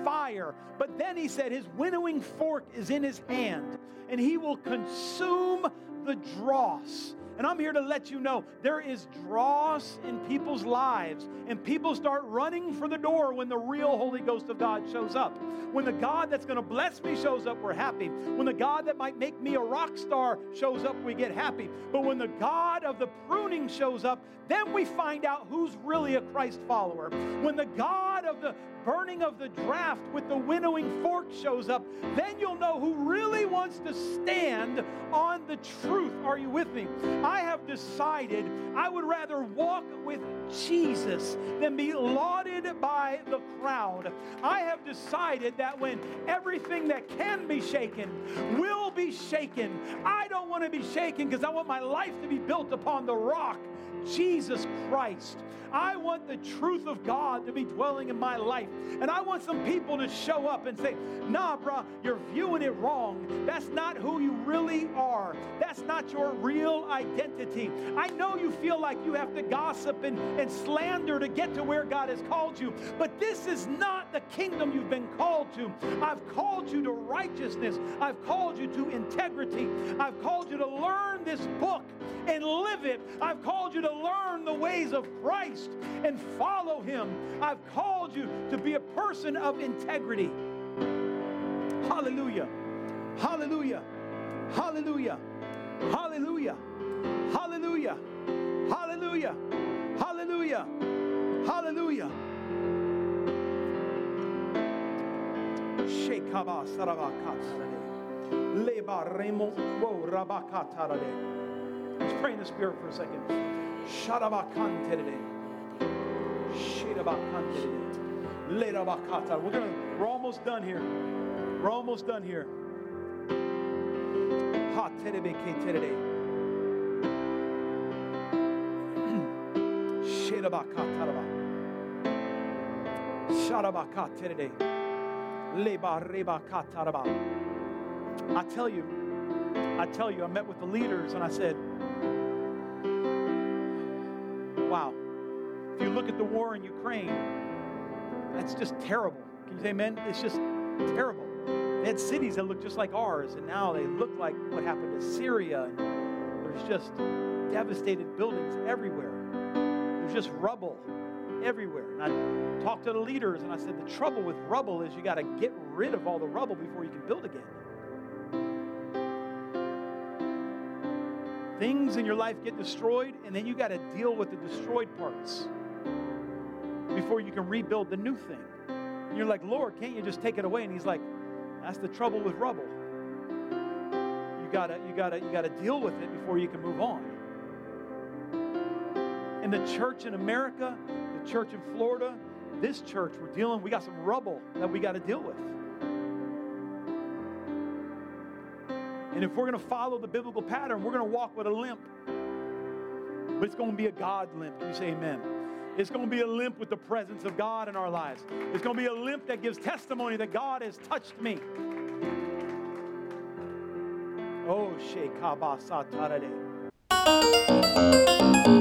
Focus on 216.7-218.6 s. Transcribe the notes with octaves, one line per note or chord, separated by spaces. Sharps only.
F#4
D#4
A#4
F5
B1
E5
F2
C5
F4
C2
G#5
A#1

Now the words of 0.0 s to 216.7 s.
fire. But then he said his winnowing fork is in his hand and he will consume the dross. And I'm here to let you know there is dross in people's lives, and people start running for the door when the real Holy Ghost of God shows up. When the God that's going to bless me shows up, we're happy. When the God that might make me a rock star shows up, we get happy. But when the God of the pruning shows up, then we find out who's really a Christ follower. When the God of the burning of the draft with the winnowing fork shows up, then you'll know who really wants to stand on the truth. Are you with me? I have decided I would rather walk with Jesus than be lauded by the crowd. I have decided that when everything that can be shaken will be shaken, I don't want to be shaken because I want my life to be built upon the rock Jesus Christ. I want the truth of God to be dwelling in my life. And I want some people to show up and say, nah, bruh, you're viewing it wrong. That's not who you really are. That's not your real identity. I know you feel like you have to gossip and, and slander to get to where God has called you, but this is not the kingdom you've been called to. I've called you to righteousness, I've called you to integrity, I've called you to learn this book and live it. I've called you to learn the ways of Christ and follow Him. I've called you to be a person of integrity. Hallelujah. Hallelujah. Hallelujah. Hallelujah. Hallelujah. Hallelujah. Hallelujah. Hallelujah. Shekaba. Let's pray in the spirit for a second. We're gonna we're almost done here. We're almost done here. Ha terebe ke terele. Shirabakataraba. Sharabakaterele. Leba reba kataraba. I tell you, I tell you, I met with the leaders and I said, wow, if you look at the war in Ukraine, that's just terrible. Can you say amen? It's just terrible. They had cities that looked just like ours, and now they look like what happened to Syria. And there's just devastated buildings everywhere. There's just rubble everywhere. And I talked to the leaders and I said, the trouble with rubble is you got to get rid of all the rubble before you can build again. Things in your life get destroyed, and then you got to deal with the destroyed parts before you can rebuild the new thing. And you're like, Lord, can't you just take it away? And He's like, that's the trouble with rubble. You gotta, you gotta, you gotta deal with it before you can move on. In the church in America, the church in Florida, this church, we're dealing, we got some rubble that we got to deal with. And if we're going to follow the biblical pattern, we're going to walk with a limp. But it's going to be a God limp. Can you say amen? It's going to be a limp with the presence of God in our lives. It's going to be a limp that gives testimony that God has touched me. Oh, Shekabasa